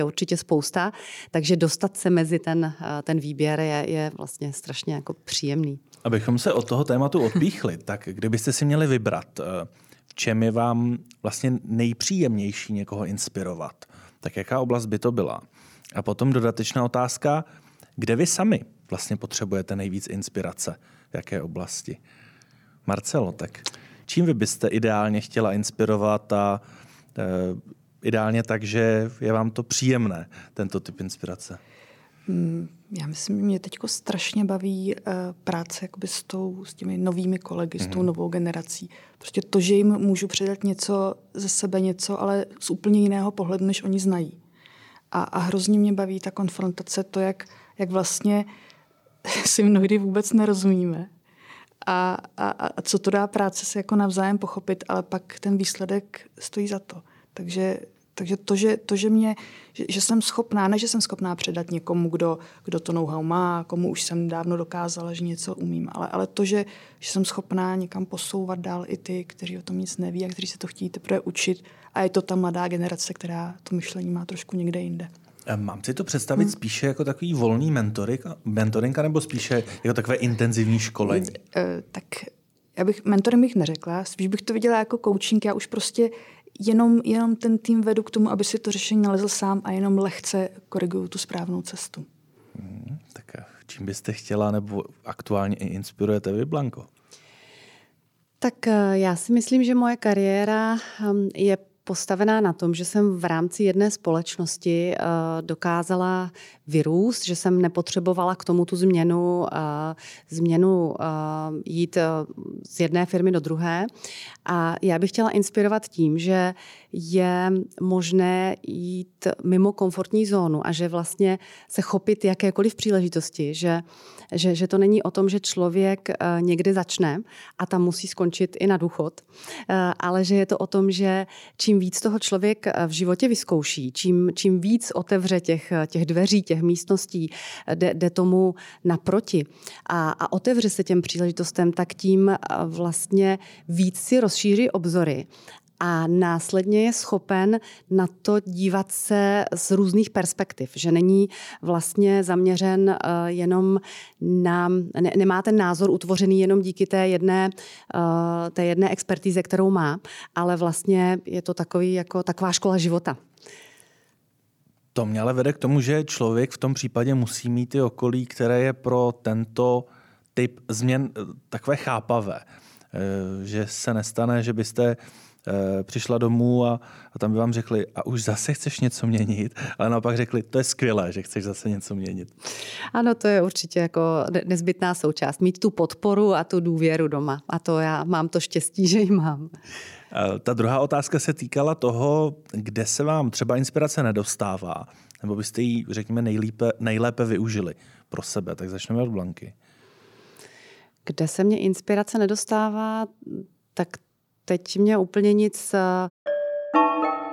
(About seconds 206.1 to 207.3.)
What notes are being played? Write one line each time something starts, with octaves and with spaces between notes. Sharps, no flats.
D5 D#5
D4 D#4 B4 E5 A5 C#6
A#4 D#5 G5